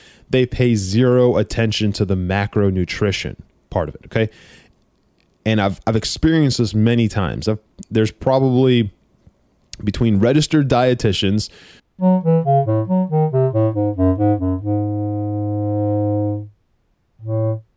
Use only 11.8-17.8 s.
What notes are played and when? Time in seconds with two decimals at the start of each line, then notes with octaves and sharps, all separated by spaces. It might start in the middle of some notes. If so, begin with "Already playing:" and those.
12.01 F#3
12.24 E3
12.44 C#3
12.66 A2
12.88 F#3
13.10 D#3
13.32 C3
13.53 A2
13.75 G#2
13.96 F#2
14.18 G#2
14.40 F#2
14.61 G#2
17.22 A2